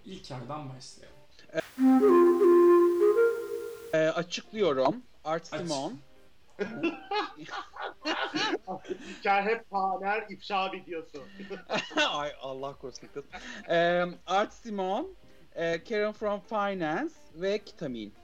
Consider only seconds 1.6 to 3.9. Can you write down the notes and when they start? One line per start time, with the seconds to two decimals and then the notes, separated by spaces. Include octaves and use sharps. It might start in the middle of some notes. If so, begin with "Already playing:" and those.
1.79 C4
2.01 G#4
2.09 F4
2.40 G#4
2.44 F4
3.00 G#4
3.15 A#4